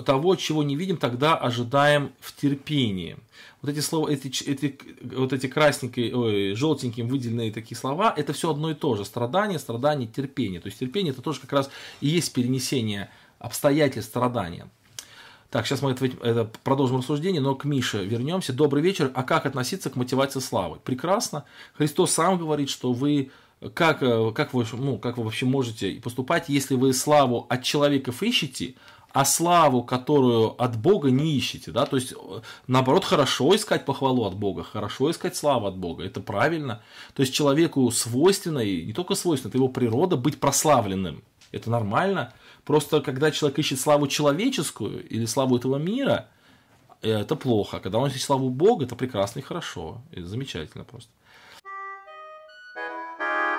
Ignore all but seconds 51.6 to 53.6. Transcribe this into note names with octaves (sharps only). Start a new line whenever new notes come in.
G4
D#5
F#6
E4 G#4 B4 C#5 D#5 F#5
E4
D#4 F4 G4 G#4 C#5 G5